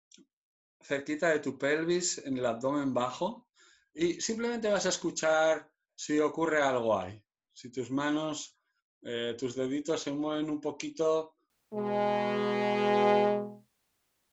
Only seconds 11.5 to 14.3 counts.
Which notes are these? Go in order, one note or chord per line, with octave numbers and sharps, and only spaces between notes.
B2 G#3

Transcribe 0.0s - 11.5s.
cerquita de tu pelvis, en el abdomen bajo, y simplemente vas a escuchar si ocurre algo ahí. Si tus manos, eh, tus deditos se mueven un poquito